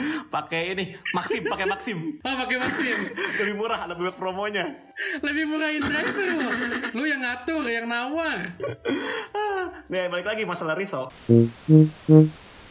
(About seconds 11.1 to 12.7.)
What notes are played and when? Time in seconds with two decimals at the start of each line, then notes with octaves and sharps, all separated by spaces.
11.29 A#2
11.69 D#3
12.09 D#3